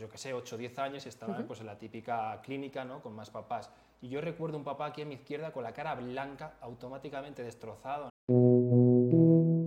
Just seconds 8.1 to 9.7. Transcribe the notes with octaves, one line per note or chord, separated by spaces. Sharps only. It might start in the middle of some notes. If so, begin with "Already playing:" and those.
B2
B2
E3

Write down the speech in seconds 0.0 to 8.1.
yo qué sé, 8 o 10 años y estaba pues, en la típica clínica, ¿no? Con más papás. Y yo recuerdo un papá aquí a mi izquierda con la cara blanca, automáticamente destrozado,